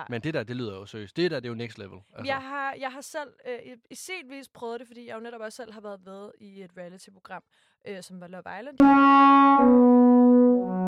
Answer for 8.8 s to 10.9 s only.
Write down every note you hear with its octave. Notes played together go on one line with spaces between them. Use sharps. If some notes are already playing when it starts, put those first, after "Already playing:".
Already playing: C#4
B3
F#3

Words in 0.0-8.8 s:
Men det der, det lyder jo seriøst. Det der, det er jo next level. Altså. Jeg, har, jeg har selv øh, i, set vis prøvet det, fordi jeg jo netop også selv har været med i et reality-program, øh, som var Love Island.